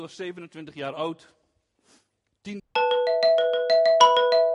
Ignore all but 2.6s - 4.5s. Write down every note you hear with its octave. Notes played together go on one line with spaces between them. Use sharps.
B4 A5
B4
E5
E5
B4
B4
E5
E5
B4 B5
B4
E5